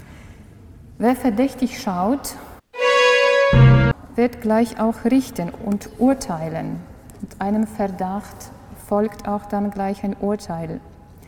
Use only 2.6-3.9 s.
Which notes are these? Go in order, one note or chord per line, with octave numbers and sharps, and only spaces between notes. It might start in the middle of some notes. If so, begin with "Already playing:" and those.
B4 C#5
C2 A#3